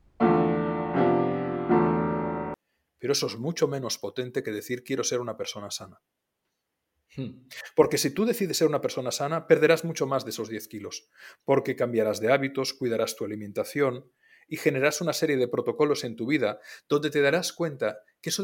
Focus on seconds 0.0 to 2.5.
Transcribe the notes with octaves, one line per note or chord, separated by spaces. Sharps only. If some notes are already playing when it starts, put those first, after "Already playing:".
E2 D3 F3 A3 D4
F2 C3 F3 B3 D4
E1 E2 D3 A3 D4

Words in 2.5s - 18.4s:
Pero eso es mucho menos potente que decir, quiero ser una persona sana. Hmm. Porque si tú decides ser una persona sana, perderás mucho más de esos 10 kilos, porque cambiarás de hábitos, cuidarás tu alimentación, y generarás una serie de protocolos en tu vida donde te darás cuenta que eso